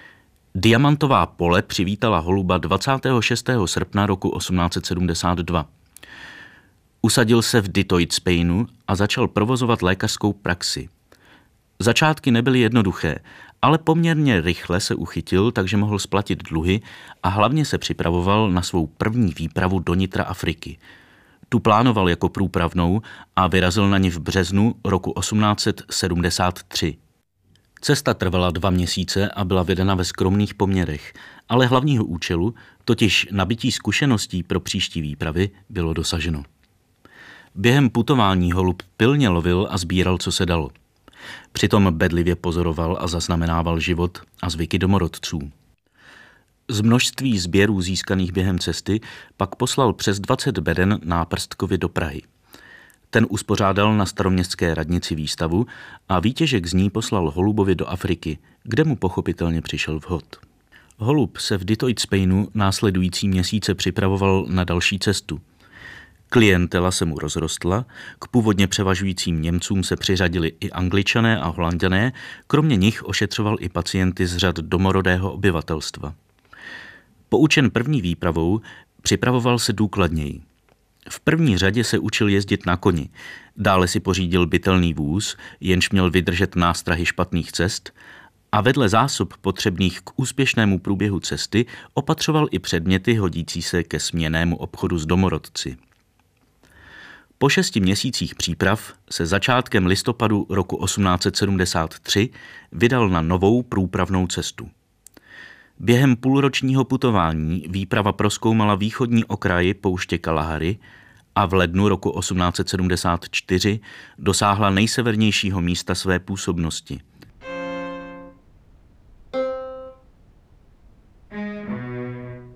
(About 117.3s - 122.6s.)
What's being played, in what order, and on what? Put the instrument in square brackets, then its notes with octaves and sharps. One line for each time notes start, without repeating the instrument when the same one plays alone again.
[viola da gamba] F3 C#4 C5
[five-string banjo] C4
[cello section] G#3
B2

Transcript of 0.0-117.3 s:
Diamantová pole přivítala Holuba 26. srpna roku 1872. Usadil se v Detroit, Spainu a začal provozovat lékařskou praxi. Začátky nebyly jednoduché, ale poměrně rychle se uchytil, takže mohl splatit dluhy a hlavně se připravoval na svou první výpravu do nitra Afriky. Tu plánoval jako průpravnou a vyrazil na ní v březnu roku 1873. Cesta trvala dva měsíce a byla vedena ve skromných poměrech, ale hlavního účelu, totiž nabití zkušeností pro příští výpravy, bylo dosaženo. Během putování holub pilně lovil a sbíral, co se dalo– Přitom bedlivě pozoroval a zaznamenával život a zvyky domorodců. Z množství sběrů získaných během cesty pak poslal přes 20 beden náprstkovi do Prahy. Ten uspořádal na staroměstské radnici výstavu a výtěžek z ní poslal Holubovi do Afriky, kde mu pochopitelně přišel vhod. Holub se v Detroit Spainu následující měsíce připravoval na další cestu. Klientela se mu rozrostla, k původně převažujícím Němcům se přiřadili i Angličané a Holanděné, kromě nich ošetřoval i pacienty z řad domorodého obyvatelstva. Poučen první výpravou, připravoval se důkladněji. V první řadě se učil jezdit na koni, dále si pořídil bytelný vůz, jenž měl vydržet nástrahy špatných cest a vedle zásob potřebných k úspěšnému průběhu cesty opatřoval i předměty hodící se ke směnému obchodu s domorodci. Po šesti měsících příprav se začátkem listopadu roku 1873 vydal na novou průpravnou cestu. Během půlročního putování výprava proskoumala východní okraji pouště Kalahary a v lednu roku 1874 dosáhla nejsevernějšího místa své působnosti–